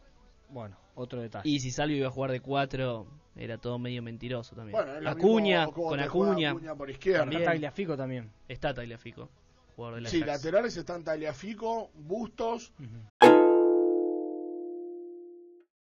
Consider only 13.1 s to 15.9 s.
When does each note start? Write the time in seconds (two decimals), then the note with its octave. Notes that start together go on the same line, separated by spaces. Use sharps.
13.22 D#4 F4 F#4 A4 B4 G#5